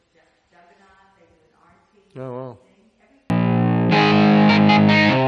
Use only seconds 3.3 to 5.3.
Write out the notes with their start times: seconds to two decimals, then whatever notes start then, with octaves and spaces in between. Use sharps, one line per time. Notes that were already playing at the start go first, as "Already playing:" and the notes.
Already playing: A#2 F3
3.91 G#2 D#3 G#3 G#4
4.49 A#4
4.69 G#4
4.89 D#4
5.09 C3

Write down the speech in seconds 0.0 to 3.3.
Oh, wow.